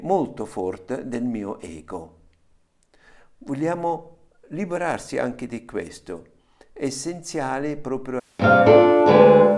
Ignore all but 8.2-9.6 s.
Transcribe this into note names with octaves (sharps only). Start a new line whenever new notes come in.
G2 C3 F5
D4 F4 A4
D2 D3 G#3 B4